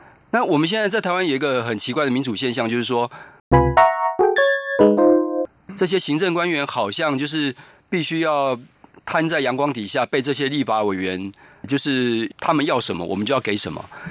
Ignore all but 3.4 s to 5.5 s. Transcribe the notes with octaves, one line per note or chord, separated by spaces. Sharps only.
C#2 C3 F4 B4 G#5 B5
E5 F#5 A#5 C#6
F#4 G#4 A4 G5
C#5 G#6 A6
G#3 D#4 B4
D#4 F4 C5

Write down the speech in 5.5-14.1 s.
这些行政官员好像就是必须要摊在阳光底下，被这些立法委员，就是他们要什么，我们就要给什么。